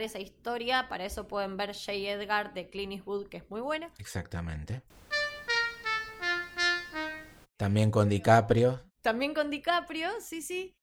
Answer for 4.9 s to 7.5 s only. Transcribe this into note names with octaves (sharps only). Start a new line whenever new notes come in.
D5
A#4
A4
F4
F4
D#4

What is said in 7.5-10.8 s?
También con DiCaprio. También con DiCaprio, sí, sí.